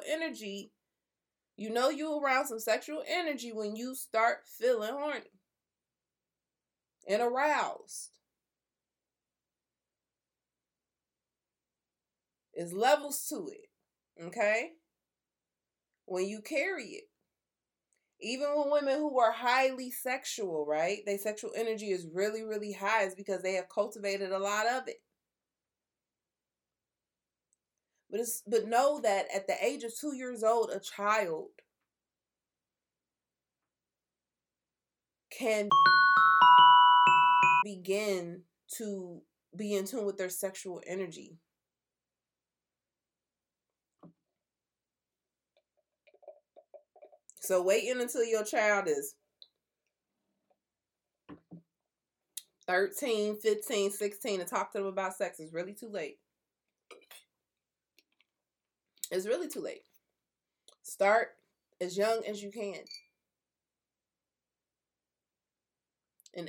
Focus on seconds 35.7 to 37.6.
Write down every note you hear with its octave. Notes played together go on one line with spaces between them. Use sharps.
C#6
F#6
E6
B5
F#7
E7
D#7